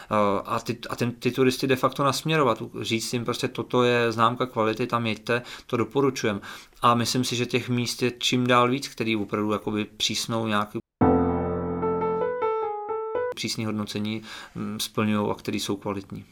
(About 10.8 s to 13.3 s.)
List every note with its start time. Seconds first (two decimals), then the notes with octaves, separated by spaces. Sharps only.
11.01 F1 F2 F3 B3 A4
11.82 A4
12.01 A4
12.21 B4
12.42 A4
12.62 G#4
12.89 A4
13.15 B4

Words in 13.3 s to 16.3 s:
přísné hodnocení mm, splňují a který jsou kvalitní.